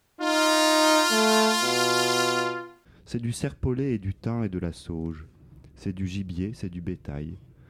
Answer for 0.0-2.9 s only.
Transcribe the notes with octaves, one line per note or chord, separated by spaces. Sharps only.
D#4 F4
A3
B2